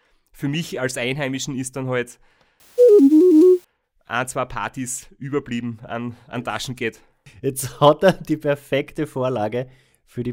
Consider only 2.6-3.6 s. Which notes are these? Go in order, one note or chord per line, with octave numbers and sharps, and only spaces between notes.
B4
G#4
C#4
D#4
F#4
D#4
F#4